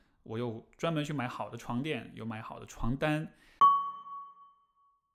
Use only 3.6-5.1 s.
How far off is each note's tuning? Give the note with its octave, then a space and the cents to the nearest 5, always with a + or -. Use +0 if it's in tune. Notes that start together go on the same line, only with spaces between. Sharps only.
C#6 +15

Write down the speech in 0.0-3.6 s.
我又专门去买好的床垫，有买好的床单，